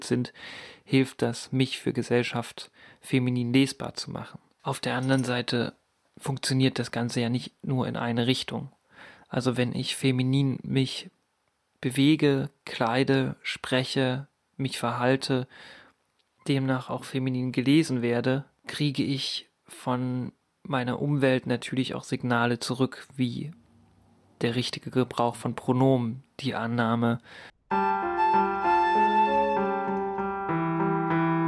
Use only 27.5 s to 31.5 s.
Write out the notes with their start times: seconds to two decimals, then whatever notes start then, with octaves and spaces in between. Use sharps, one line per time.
27.71 G3 A5
28.02 F4
28.18 A5
28.34 G3
28.64 F4 A5
28.95 G#3
29.26 C#4
29.57 G3
29.87 G3
30.18 G3
30.49 E3
30.80 G3
31.10 E3